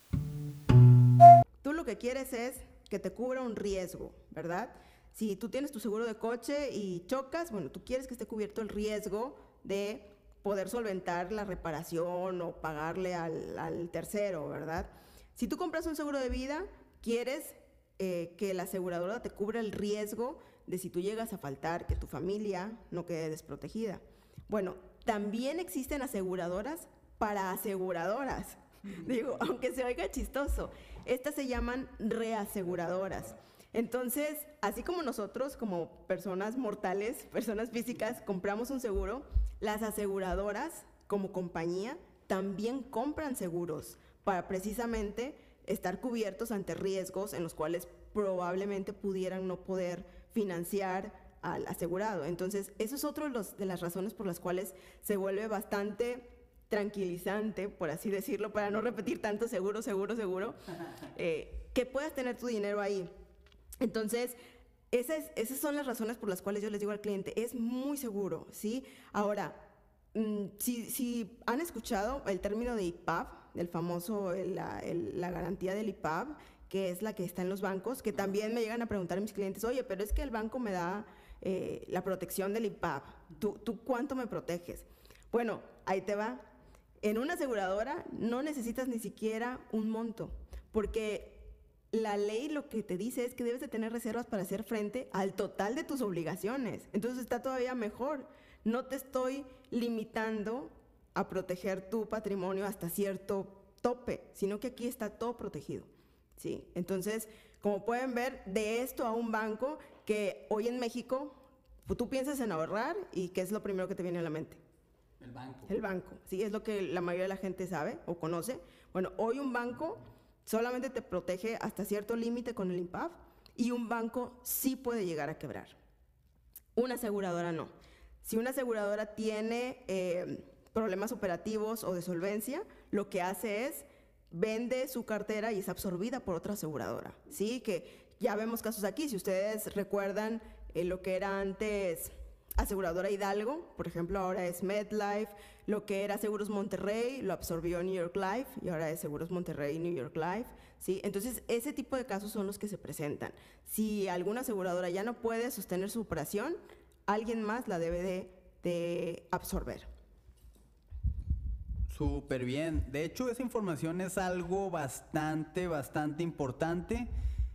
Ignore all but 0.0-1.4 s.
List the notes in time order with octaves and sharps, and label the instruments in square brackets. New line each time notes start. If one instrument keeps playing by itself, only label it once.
[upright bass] D3
B2
[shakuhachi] F5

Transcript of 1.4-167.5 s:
tú lo que quieres es que te cubra un riesgo, ¿verdad? Si tú tienes tu seguro de coche y chocas, bueno, tú quieres que esté cubierto el riesgo de poder solventar la reparación o pagarle al, tercero, ¿verdad? Si tú compras un seguro de vida, quieres eh, que la aseguradora te cubra el riesgo de si tú llegas a faltar, que tu familia no quede desprotegida. Bueno, también existen aseguradoras para aseguradoras. Digo, aunque se oiga chistoso, estas se llaman reaseguradoras. Entonces, así como nosotros, como personas mortales, personas físicas, compramos un seguro, las aseguradoras, como compañía, también compran seguros para precisamente estar cubiertos ante riesgos en los cuales probablemente pudieran no poder financiar al asegurado. Entonces, eso es otra de las razones por las cuales se vuelve bastante tranquilizante, por así decirlo, para no repetir tanto seguro, seguro, seguro, eh, que puedas tener tu dinero ahí. Entonces, esas, esas son las razones por las cuales yo les digo al cliente, es muy seguro, ¿sí? Ahora, si, si, han escuchado el término de IPAB, el famoso, la, la, garantía del IPAB, que es la que está en los bancos, que también me llegan a preguntar a mis clientes, oye, pero es que el banco me da eh, la protección del IPAB, ¿Tú, ¿tú cuánto me proteges? Bueno, ahí te va. En una aseguradora no necesitas ni siquiera un monto, porque la ley lo que te dice es que debes de tener reservas para hacer frente al total de tus obligaciones. Entonces está todavía mejor. No te estoy limitando a proteger tu patrimonio hasta cierto tope, sino que aquí está todo protegido. ¿sí? Entonces, como pueden ver, de esto a un banco que hoy en México, tú piensas en ahorrar y ¿qué es lo primero que te viene a la mente? El banco. El banco, sí, es lo que la mayoría de la gente sabe o conoce. Bueno, hoy un banco solamente te protege hasta cierto límite con el IMPAF y un banco sí puede llegar a quebrar. Una aseguradora no. Si una aseguradora tiene eh, problemas operativos o de solvencia, lo que hace es vende su cartera y es absorbida por otra aseguradora. Sí, que ya vemos casos aquí. Si ustedes recuerdan eh, lo que era antes aseguradora Hidalgo, por ejemplo, ahora es MedLife, lo que era Seguros Monterrey lo absorbió New York Life y ahora es Seguros Monterrey New York Life, ¿sí? Entonces, ese tipo de casos son los que se presentan. Si alguna aseguradora ya no puede sostener su operación, alguien más la debe de, absorber. Súper bien. De hecho, esa información es algo bastante, bastante importante